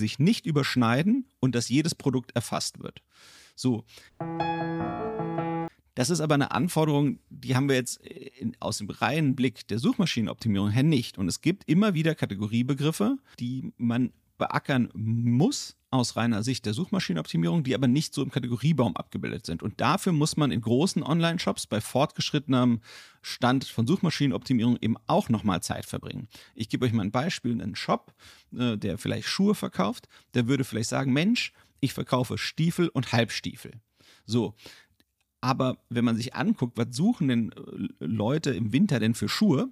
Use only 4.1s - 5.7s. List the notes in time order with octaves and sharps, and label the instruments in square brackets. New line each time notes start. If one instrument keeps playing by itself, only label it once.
[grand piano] E3
E3 G#5
E3
A#1
A3
E3
E3